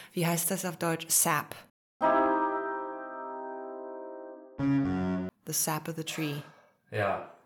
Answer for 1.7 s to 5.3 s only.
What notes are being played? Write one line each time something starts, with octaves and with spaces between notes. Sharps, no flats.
C4 D#4 E4 G4
C#3
F#2